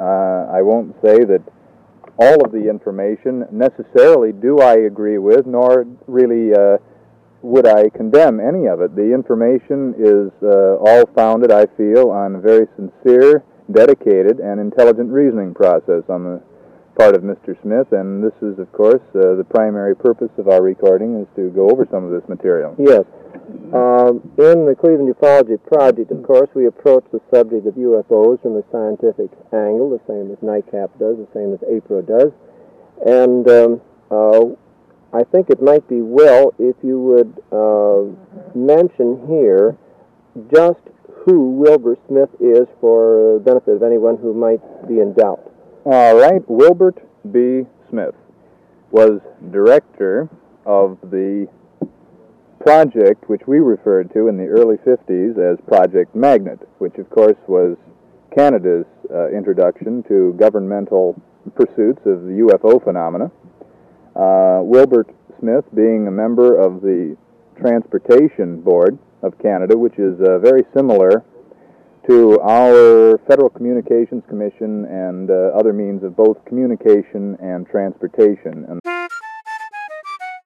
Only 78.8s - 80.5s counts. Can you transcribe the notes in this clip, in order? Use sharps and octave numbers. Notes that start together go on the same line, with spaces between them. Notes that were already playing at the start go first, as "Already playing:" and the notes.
F4
F6
A5
A5
A5
G#5
D#5
D6
F#5